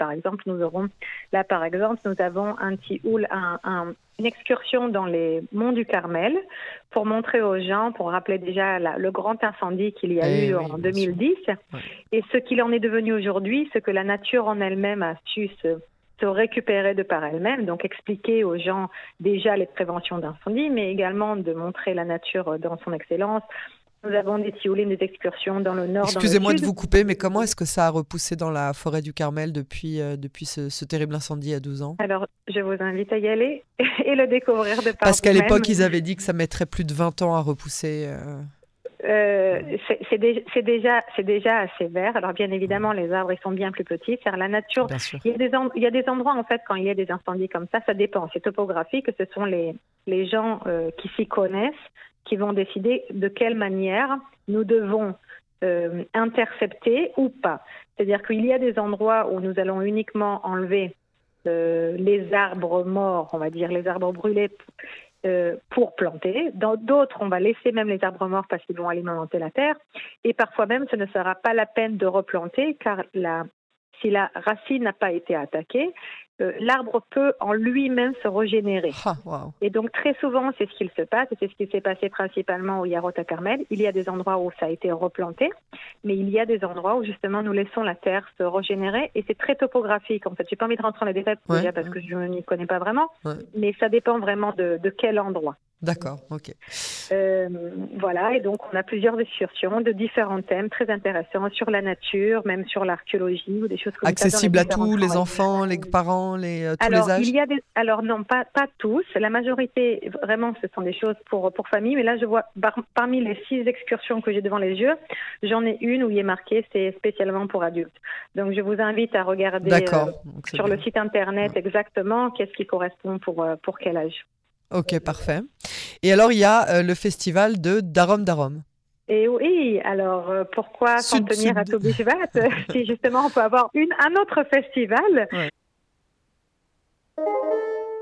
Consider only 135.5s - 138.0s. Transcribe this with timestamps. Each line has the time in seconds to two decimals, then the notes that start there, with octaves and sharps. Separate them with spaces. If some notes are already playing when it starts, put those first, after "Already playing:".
137.18 D#4
137.26 G#4
137.34 C5
137.42 D#4
137.51 A4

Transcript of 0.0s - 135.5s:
Par exemple, nous aurons là, par exemple, nous avons un tioul, un, un, une excursion dans les monts du Carmel pour montrer aux gens, pour rappeler déjà le grand incendie qu'il y a eh eu en 2010 et ce qu'il en est devenu aujourd'hui, ce que la nature en elle-même a su se, se récupérer de par elle-même, donc expliquer aux gens déjà les préventions d'incendie, mais également de montrer la nature dans son excellence, nous avons des tioulines, des excursions dans le nord. Excusez-moi de vous couper, mais comment est-ce que ça a repoussé dans la forêt du Carmel depuis, euh, depuis ce, terrible incendie a 12 ans? Alors, je vous invite à y aller et le découvrir de par Parce qu'à l'époque, ils avaient dit que ça mettrait plus de 20 ans à repousser. Euh... Euh, c'est déjà, déjà assez vert. Alors bien évidemment, les arbres ils sont bien plus petits. Car la nature, il y, a des il y a des endroits en fait quand il y a des incendies comme ça, ça dépend. C'est topographique. Ce sont les les gens euh, qui s'y connaissent qui vont décider de quelle manière nous devons euh, intercepter ou pas. C'est-à-dire qu'il y a des endroits où nous allons uniquement enlever euh, les arbres morts, on va dire les arbres brûlés pour planter. Dans d'autres, on va laisser même les arbres morts parce qu'ils vont alimenter la terre. Et parfois même, ce ne sera pas la peine de replanter car si la racine n'a pas été attaquée, euh, l'arbre peut en lui-même se régénérer. Ah, et donc très souvent, c'est ce qu'il se passe, et c'est ce qui s'est passé principalement au Yarot à Carmel. Il y a des endroits où ça a été replanté, mais il y a des endroits où justement nous laissons la terre se régénérer, et c'est très topographique. En fait, j'ai pas envie de rentrer dans les détails déjà parce que je n'y connais pas vraiment, mais ça dépend vraiment de, de quel endroit. D'accord, ok. Euh, voilà, et donc on a plusieurs excursions de différents thèmes très intéressants sur la nature, même sur l'archéologie ou des choses comme ça. Accessible à tous, les enfants, les parents, les, euh, tous alors, les âges il y a des, Alors non, pas, pas tous. La majorité, vraiment, ce sont des choses pour, pour famille. Mais là, je vois parmi les six excursions que j'ai devant les yeux, j'en ai une où il est marqué c'est spécialement pour adultes. Donc je vous invite à regarder euh, sur le site internet exactement qu'est-ce qui correspond pour, pour quel âge. Ok, parfait. Et alors, il y a euh, le festival de Darom Darom. Et oui, alors euh, pourquoi s'en tenir à Tobishvat si justement on peut avoir une, un autre festival